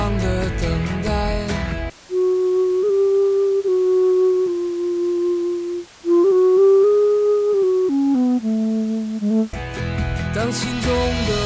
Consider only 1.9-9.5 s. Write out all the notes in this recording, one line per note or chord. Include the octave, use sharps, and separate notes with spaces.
F#4
G#4
G4
G4
F#4
F4
F4
G4
F#4
G4
G#4
G4
F#4
C#4
B3
A3
G#3
A3